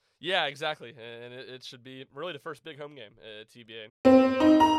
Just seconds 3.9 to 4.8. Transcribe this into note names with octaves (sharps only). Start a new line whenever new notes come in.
C4
D#4
A#5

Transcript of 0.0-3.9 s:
Yeah, exactly, and it, it should be really the first big home game at TBA.